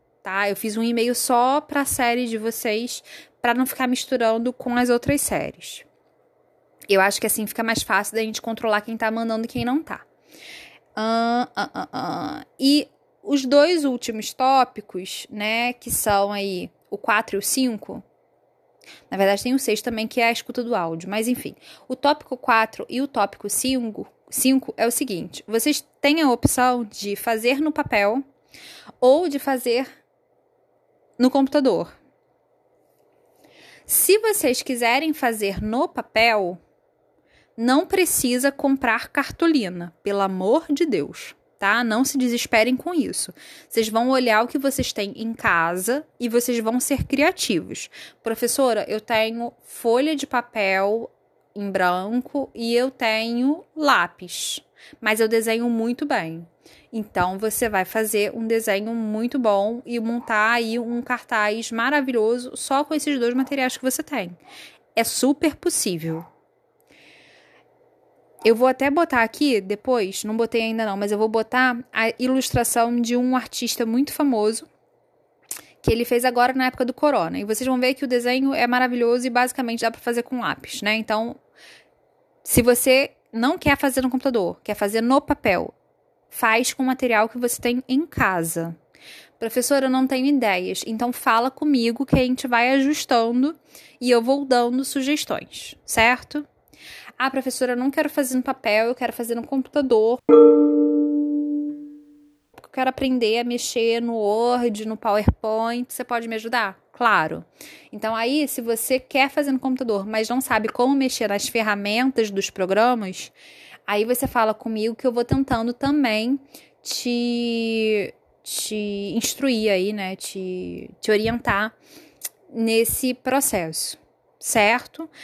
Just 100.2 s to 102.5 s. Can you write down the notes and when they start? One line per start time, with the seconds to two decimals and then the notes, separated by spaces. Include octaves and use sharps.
100.29 D4 A4 A#4 D6